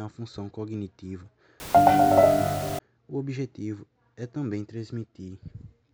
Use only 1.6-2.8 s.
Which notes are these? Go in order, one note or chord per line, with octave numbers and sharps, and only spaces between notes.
G1 F5
G1 F#5
F5
G2 E5
E5
G1 D#5
G1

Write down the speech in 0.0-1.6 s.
a função cognitiva,